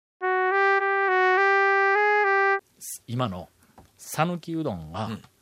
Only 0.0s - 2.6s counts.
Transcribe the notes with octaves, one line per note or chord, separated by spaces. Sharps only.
F#4
G4
G4
F#4
G4
G#4
G4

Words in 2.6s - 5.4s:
今の、讃岐うどんが、